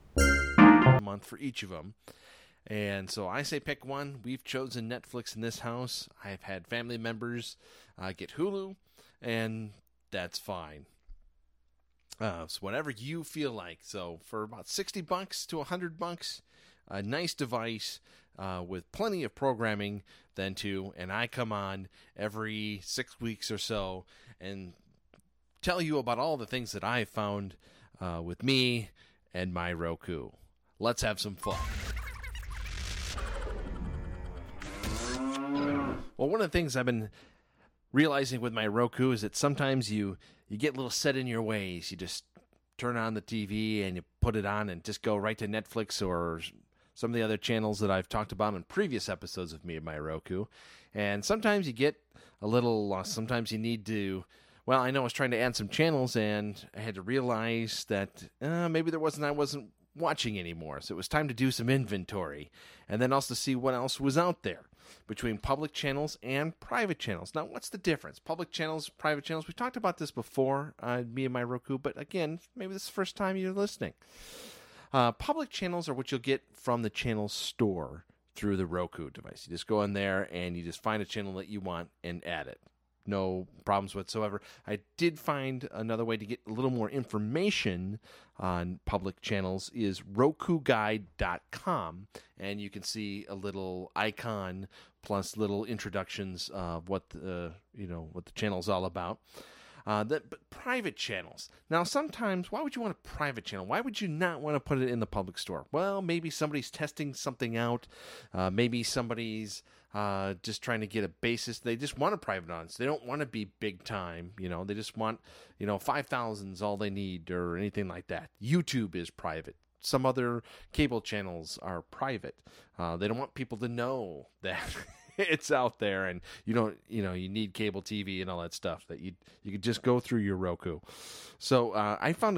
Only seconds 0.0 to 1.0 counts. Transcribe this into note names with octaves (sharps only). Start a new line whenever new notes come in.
C#2 F6 G6 C7
F3 G#3 A#3 D4 D#4
C3 F4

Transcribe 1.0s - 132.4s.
month for each of them. And so I say pick one. We've chosen Netflix in this house. I've had family members uh, get Hulu, and that's fine. Uh, so whatever you feel like. So for about sixty bucks to hundred bucks, a nice device uh, with plenty of programming then too. And I come on every six weeks or so and tell you about all the things that I found uh, with me and my Roku. Let's have some fun. Well, one of the things I've been realizing with my Roku is that sometimes you you get a little set in your ways. You just turn on the TV and you put it on and just go right to Netflix or some of the other channels that I've talked about in previous episodes of me and my Roku. And sometimes you get a little lost. Sometimes you need to. Well, I know I was trying to add some channels and I had to realize that uh, maybe there wasn't. I wasn't watching anymore. So it was time to do some inventory and then also see what else was out there between public channels and private channels. Now, what's the difference? Public channels, private channels. We talked about this before, uh, me and my Roku, but again, maybe this is the first time you're listening. Uh, public channels are what you'll get from the channel store through the Roku device. You just go in there and you just find a channel that you want and add it no problems whatsoever. I did find another way to get a little more information on public channels is rokuguide.com and you can see a little icon plus little introductions of what the you know what the channel is all about. Uh, that, but private channels. Now, sometimes, why would you want a private channel? Why would you not want to put it in the public store? Well, maybe somebody's testing something out. Uh, maybe somebody's uh, just trying to get a basis. They just want a private audience. They don't want to be big time. You know, they just want, you know, 5,000 is all they need or anything like that. YouTube is private some other cable channels are private. Uh, they don't want people to know that it's out there, and you don't, you know, you need cable TV and all that stuff. That you you could just go through your Roku. So uh, I found